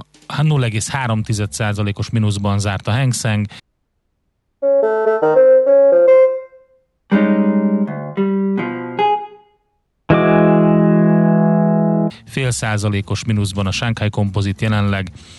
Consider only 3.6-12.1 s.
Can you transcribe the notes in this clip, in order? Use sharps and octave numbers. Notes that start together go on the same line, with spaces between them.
C#4
A3
A3
D#3
C4
C#4
F3
C5
G3 G#3 C#4 D#4
D2
G3
B2 F3
G#4
E3 G#3 F#4 D6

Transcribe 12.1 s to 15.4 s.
fél százalékos mínuszban a Shanghai Composite jelenleg,